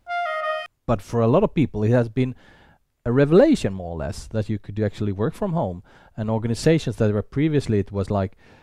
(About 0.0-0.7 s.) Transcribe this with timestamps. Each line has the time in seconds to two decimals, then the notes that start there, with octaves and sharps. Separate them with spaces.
0.09 F5
0.26 D#5
0.42 D#5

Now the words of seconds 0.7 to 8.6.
but for a lot of people it has been a revelation more or less that you could actually work from home. And organizations that were previously it was like